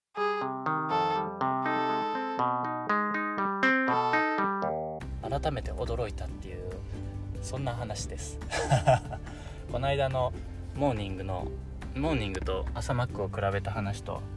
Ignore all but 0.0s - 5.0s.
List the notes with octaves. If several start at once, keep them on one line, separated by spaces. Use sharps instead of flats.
G3 G#4
C3
D#3
F2 A4
G3
C3
D#4 A4
G#3
C4
B2
D#4
G#3
D#4
G3
C4
B2 A4
D#4
G3
D#2